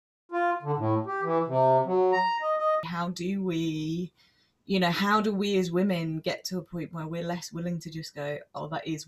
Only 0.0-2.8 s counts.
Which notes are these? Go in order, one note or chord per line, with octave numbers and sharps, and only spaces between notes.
F4
D3
A2
G4
E3
C3
F#3
A#5
D#5
D#5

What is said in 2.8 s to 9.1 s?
how do we, you know, how do we as women get to a point where we're less willing to just go, oh, that is